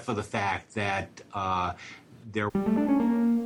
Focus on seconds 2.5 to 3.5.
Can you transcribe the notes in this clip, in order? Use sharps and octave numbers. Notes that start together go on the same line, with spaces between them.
G3
A3
D4
C#4
A#3